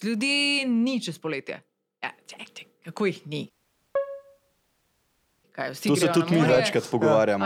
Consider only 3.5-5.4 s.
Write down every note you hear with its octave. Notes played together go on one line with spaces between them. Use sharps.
C#5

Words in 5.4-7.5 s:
Kaj, vsi To se tudi mi večkrat pogovarjamo.